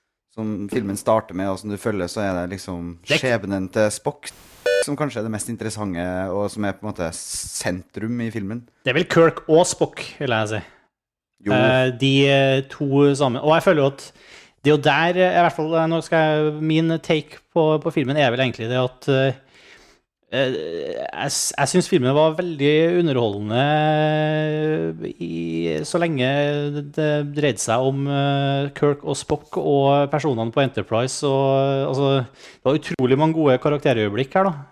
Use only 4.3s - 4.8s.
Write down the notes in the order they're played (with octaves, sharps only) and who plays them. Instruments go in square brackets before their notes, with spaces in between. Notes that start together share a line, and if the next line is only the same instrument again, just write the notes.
[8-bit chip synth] B4 D5